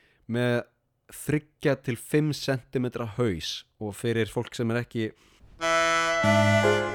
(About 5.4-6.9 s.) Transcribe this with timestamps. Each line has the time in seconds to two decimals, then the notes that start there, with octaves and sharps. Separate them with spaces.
5.62 E3 E5
6.23 G#2 D4
6.63 F4 G#4 C5 G#5